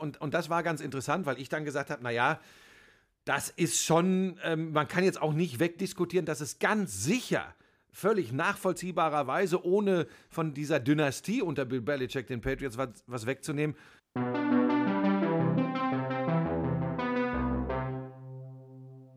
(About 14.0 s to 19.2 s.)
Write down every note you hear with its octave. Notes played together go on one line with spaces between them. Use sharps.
B2
D4
B2
D4
G3
G3
E3
C3
C4
C4
C3
C4
E3
E2
C3
C3
B3
B3
C2
C2
C3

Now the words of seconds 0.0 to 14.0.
Und, und das war ganz interessant, weil ich dann gesagt habe, naja, das ist schon, ähm, man kann jetzt auch nicht wegdiskutieren, dass es ganz sicher völlig nachvollziehbarerweise, ohne von dieser Dynastie unter Bill Belichick den Patriots was, was wegzunehmen,